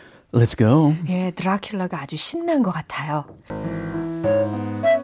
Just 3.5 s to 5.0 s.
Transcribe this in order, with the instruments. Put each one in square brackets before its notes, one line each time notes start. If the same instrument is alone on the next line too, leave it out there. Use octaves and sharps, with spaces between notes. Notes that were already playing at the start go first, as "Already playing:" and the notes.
Already playing: [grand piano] G#1
E3
E4
[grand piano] G#2 [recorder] C#5
[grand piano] B3
[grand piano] C#4 [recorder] E5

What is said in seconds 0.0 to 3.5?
Let's go. 예, 드라큘라가 아주 신난 것 같아요.